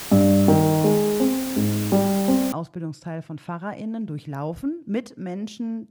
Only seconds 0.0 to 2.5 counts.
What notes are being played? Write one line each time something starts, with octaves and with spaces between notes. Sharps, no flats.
G2
D#3
G#3
C4
G#2
G3
C4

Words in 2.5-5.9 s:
Ausbildungsteil von PfarrerInnen durchlaufen mit Menschen,